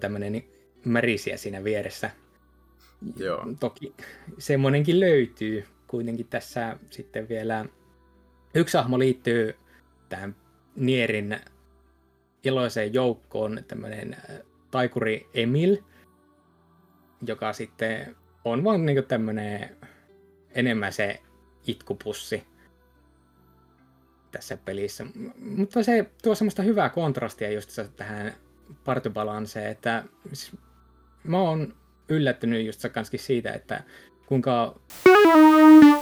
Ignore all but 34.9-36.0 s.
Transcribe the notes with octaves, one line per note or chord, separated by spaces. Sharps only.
F#4
G#4
E4
D#4
D4